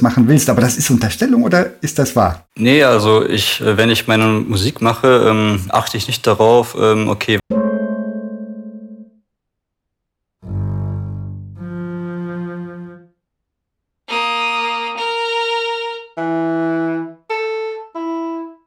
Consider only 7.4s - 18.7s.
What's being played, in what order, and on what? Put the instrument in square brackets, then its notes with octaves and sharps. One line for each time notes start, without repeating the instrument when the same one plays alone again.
[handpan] G#3 A3 C5 C#5
[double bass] G1
F3
[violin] A#3 D#6
A#4
[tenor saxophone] E3
A4
E4